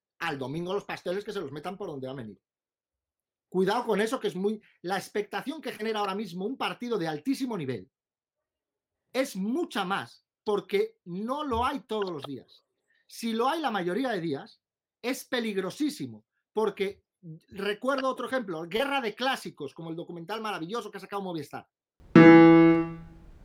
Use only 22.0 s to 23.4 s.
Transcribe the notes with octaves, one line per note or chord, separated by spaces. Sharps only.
E3